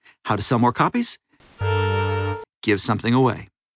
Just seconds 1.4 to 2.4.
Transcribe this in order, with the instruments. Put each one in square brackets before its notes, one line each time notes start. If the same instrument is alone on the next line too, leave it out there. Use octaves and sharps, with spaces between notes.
[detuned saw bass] G2 [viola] A4 A#4